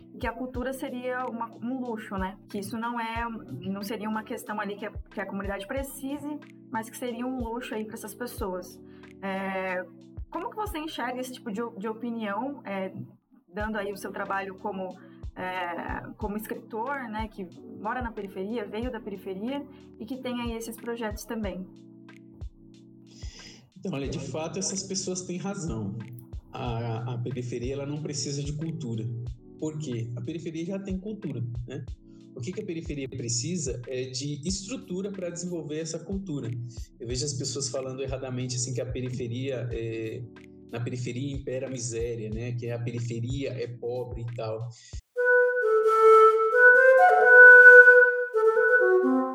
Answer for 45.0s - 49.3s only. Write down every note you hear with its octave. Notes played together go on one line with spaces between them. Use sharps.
B4
A4
A4
B4
C5
F#5
A4
B4
A4
A4
B4
B4
F#4
C4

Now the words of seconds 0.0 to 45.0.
que a cultura seria uma, um luxo, né? Que isso não é não seria uma questão ali que a, que a comunidade precise, mas que seria um luxo aí para essas pessoas. É, como que você enxerga esse tipo de, de opinião, é, dando aí o seu trabalho como é, como escritor, né, que mora na periferia, veio da periferia e que tem aí esses projetos também. Então, olha, de fato essas pessoas têm razão. A, a periferia ela não precisa de cultura. Por quê? A periferia já tem cultura, né? O que, que a periferia precisa é de estrutura para desenvolver essa cultura. Eu vejo as pessoas falando erradamente assim que a periferia é, na periferia impera a miséria, né? Que a periferia é pobre e tal